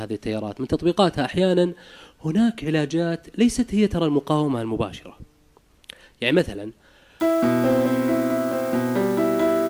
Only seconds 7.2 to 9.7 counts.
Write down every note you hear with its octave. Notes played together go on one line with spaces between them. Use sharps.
E4
B2
C4
C4
E4
E4
C4
B2
G3
E4
E4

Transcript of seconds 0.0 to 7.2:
هذه التيارات. من تطبيقاتها أحيانا هناك علاجات ليست هي ترى المقاومة المباشرة. يعني مثلا